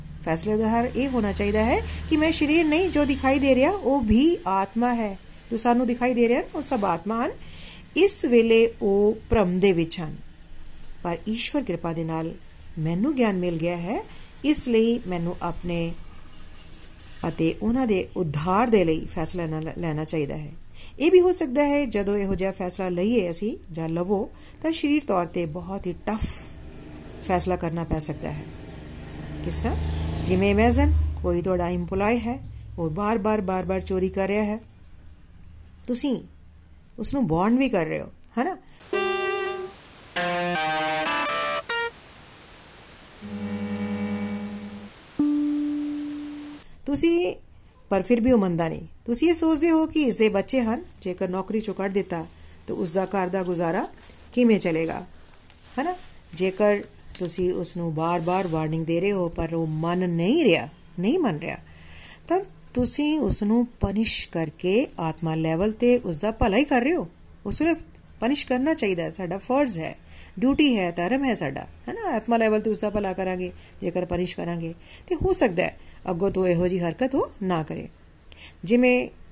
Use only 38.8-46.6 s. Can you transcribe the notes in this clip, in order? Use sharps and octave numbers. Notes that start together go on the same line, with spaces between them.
G#3 F#4 G4
F3
D#4 G5
D4 E4
D5 E5
A#4
G2 G#3
D4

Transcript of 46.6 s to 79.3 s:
ਤੁਸੀਂ, ਪਰ ਫਿਰ ਵੀ ਉਹ ਮੰਨਦਾ ਨਹੀਂ। ਤੁਸੀਂ ਇਹ ਸੋਚਦੇ ਹੋ ਕਿ ਇਸੇ ਬੱਚੇ ਹਨ, ਜੇਕਰ ਨੌਕਰੀ ਚੋਂ ਕੱਢ ਦਿੱਤਾ, ਤਾਂ ਉਸ ਦਾ ਘਰ ਦਾ ਗੁਜ਼ਾਰਾ ਕਿਵੇਂ ਚੱਲੇਗਾ? ਹੈਨਾ? ਜੇਕਰ ਤੁਸੀਂ ਉਸ ਨੂੰ ਬਾਰ-ਬਾਰ ਵਾਰਨਿੰਗ ਦੇ ਰਹੇ ਹੋ, ਪਰ ਉਹ ਮੰਨ ਨਹੀਂ ਰਿਹਾ, ਨਹੀਂ ਮੰਨ ਰਿਹਾ। ਤਾਂ ਤੁਸੀਂ ਉਸ ਨੂੰ ਪਨਿਸ਼ ਕਰਕੇ ਆਤਮਾ ਲੈਵਲ ਤੇ ਉਸ ਦਾ ਭਲਾ ਹੀ ਕਰ ਰਹੇ ਹੋ। ਉਸ ਨੂੰ ਪਨਿਸ਼ ਕਰਨਾ ਚਾਹੀਦਾ ਸਾਡਾ ਫਰਜ਼ ਹੈ ਡਿਊਟੀ ਹੈ, ਧਰਮ ਹੈ ਸਾਡਾ ਹੈਨਾ ਆਤਮਾ ਲੈਵਲ ਤੇ ਉਸ ਦਾ ਭਲਾ ਕਰਾਂਗੇ, ਜੇਕਰ ਪਨਿਸ਼ ਕਰਾਂਗੇ, ਤੇ ਹੋ ਸਕਦਾ ਹੈ ਅੱਗੋਂ ਤੋਂ ਇਹੋ ਜੀ ਹਰਕਤ ਉਹ ਨਾ ਕਰੇ। ਜਿਵੇਂ